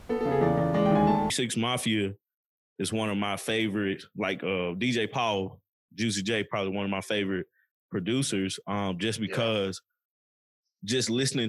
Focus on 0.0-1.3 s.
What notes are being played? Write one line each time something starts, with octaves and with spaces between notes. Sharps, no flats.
B3 A4
A4
C#3
G#4
E2 D5
E2
G#3 D5
G5
D#2 G#5
A3 A5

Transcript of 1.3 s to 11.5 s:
Six Mafia is one of my favorite, like uh DJ Paul, Juicy J, probably one of my favorite producers. Um, just Yeah. because just listening